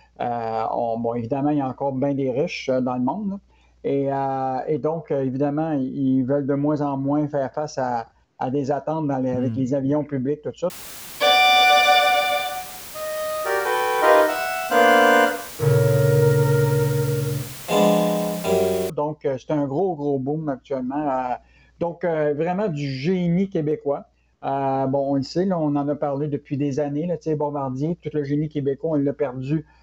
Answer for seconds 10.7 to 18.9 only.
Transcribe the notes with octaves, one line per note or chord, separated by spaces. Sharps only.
D5 F#5
D#5
F#4 G4 A#4 D5
F#4 A4 B4 G5
D#4 F4 G4 A#4 B4 D#5
E5 F#5
A#3 B3 D4 C5 F5 F#6
D2 A#2 C#3 A#4
F3 G#3 B3 D4
F#2 G3